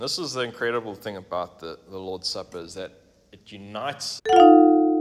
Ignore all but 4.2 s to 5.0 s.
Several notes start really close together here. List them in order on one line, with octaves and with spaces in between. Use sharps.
A4 F#5 F4 F5 D#4